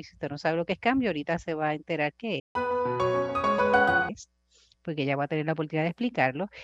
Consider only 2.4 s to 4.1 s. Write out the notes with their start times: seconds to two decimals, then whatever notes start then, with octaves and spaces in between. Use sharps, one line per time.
2.55 B3 B4 B5
2.70 B3
2.85 B2
3.00 F#3 C#5 C#6
3.14 C#4
3.29 C#4
3.35 D#6
3.43 G#3 C#5 C#6
3.58 G#3 B4 B5
3.73 C#4 F#5 F#6
3.87 F3 F#5 F#6